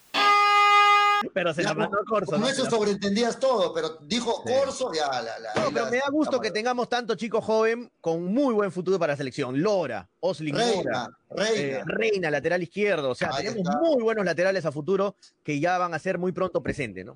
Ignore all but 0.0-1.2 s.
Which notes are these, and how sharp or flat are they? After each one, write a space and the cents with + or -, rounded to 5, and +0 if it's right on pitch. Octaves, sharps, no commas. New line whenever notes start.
G#4 -20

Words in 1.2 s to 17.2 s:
Pero se la Ya, mandó a Corso. Con ¿no? eso Se la- sobreentendías todo, pero dijo Sí. Corso, ya, la, la. No, pero la- me da gusto la- que tengamos tanto chico joven con muy buen futuro para la selección. Lora, Oslin Mora, Reina, Reina. eh, Reina, lateral izquierdo. O sea, Ahí tenemos está. muy buenos laterales a futuro que ya van a ser muy pronto presentes, ¿no?